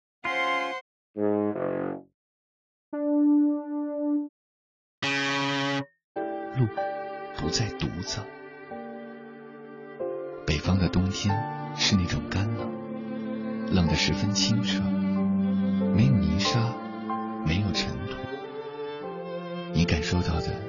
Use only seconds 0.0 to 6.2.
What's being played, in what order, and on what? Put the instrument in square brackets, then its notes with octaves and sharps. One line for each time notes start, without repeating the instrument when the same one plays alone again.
[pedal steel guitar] C#4 F4 [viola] C5 F#5 [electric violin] C6
[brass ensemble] G#2
F#1
[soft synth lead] D4
[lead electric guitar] C#3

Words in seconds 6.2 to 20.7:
路？不再独自。北方的冬天是那种干冷，冷得十分清澈，没有泥沙，没有尘土，你感受到的